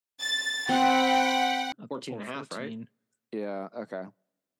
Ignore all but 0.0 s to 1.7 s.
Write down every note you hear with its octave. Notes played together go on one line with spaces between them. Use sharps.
A6
C4 F#5 G5 B5